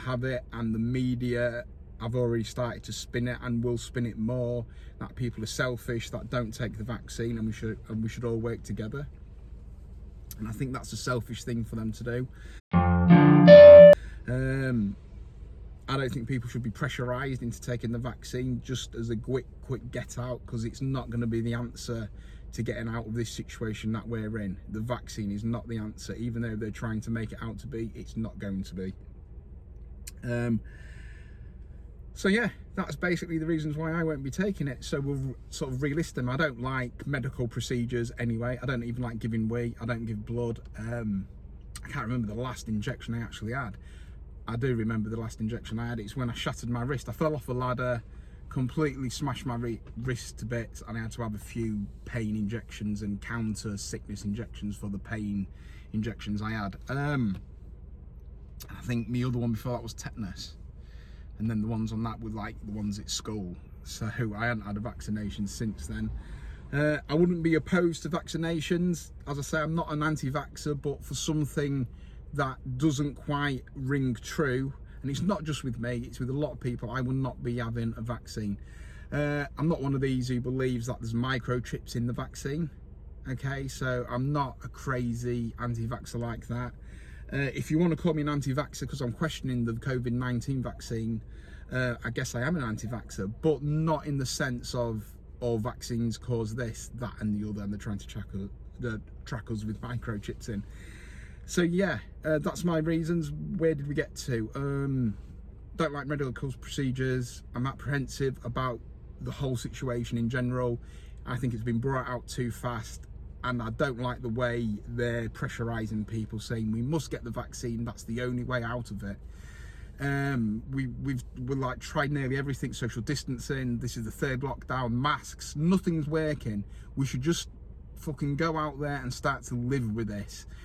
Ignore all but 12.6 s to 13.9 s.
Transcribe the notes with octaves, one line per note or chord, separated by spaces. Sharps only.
F2
D3 F3
F2 D5